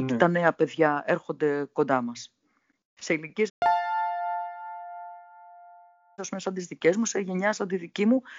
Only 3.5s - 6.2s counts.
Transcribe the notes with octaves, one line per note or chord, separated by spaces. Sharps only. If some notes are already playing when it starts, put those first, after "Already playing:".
F5 A5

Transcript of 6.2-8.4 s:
ας πούμε, σαν τις δικές μου, σε γενιά σαν τη δική μου